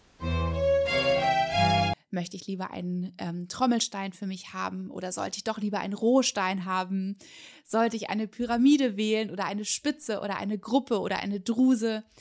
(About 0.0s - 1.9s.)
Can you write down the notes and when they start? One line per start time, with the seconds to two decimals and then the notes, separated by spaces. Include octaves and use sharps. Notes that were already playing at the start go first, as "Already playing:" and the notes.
0.20 E2 E3 C5
0.54 C#5
0.86 C#2 C3 E3 C#5 F5
1.19 E5 G5
1.52 G1 G2 E3 F5 G#5